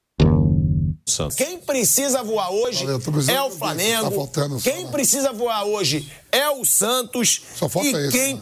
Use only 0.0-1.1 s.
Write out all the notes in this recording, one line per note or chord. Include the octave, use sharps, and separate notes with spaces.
F#1 D#2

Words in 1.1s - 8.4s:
o Santos. Quem precisa voar hoje Valeu, é o Flamengo. Tá Quem precisa voar hoje é o Santos. Só falta e esse, quem né?